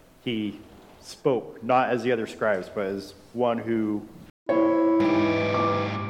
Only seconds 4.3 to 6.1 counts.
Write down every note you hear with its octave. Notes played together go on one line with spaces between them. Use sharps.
E4 C5 C#5
G#2 E3 D#4 G4
D6